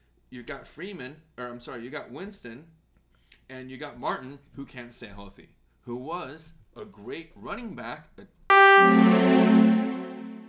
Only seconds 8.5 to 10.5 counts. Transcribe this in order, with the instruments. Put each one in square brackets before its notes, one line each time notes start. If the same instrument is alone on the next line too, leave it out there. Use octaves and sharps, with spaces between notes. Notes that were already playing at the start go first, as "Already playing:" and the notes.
Already playing: [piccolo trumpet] G4
[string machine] F#3 A3 C4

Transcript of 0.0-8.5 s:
you've got Freeman or I'm sorry, you got Winston, and you got Martin who can't stay healthy, who was a great running back, a